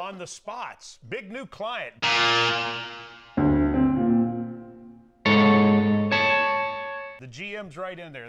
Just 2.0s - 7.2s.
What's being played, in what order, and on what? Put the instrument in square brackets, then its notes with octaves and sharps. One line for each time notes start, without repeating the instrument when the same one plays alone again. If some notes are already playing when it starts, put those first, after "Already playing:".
[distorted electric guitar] A#2
[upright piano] D2
C4
A#2
[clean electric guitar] G#2 A4 C#5
C#5 A5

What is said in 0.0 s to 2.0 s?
on the spots. Big new client.